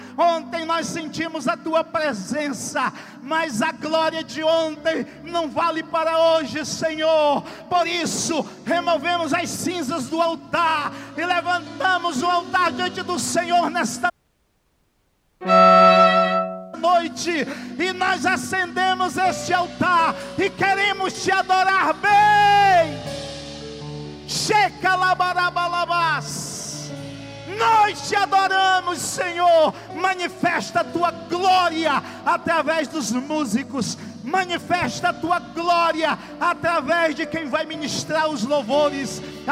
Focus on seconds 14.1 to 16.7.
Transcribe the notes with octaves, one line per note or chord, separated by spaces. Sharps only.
F#3 E5